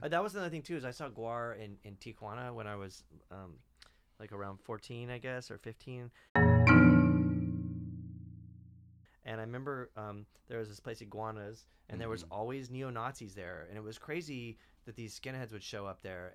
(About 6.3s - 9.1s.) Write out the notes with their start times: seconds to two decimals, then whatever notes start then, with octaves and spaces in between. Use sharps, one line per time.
6.36 F2 A#2 E3 A#3
6.67 D3 E3 F3 B3 D4 D#4